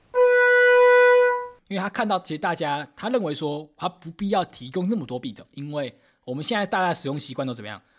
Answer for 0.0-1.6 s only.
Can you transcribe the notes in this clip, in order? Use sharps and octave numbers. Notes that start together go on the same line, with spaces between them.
B4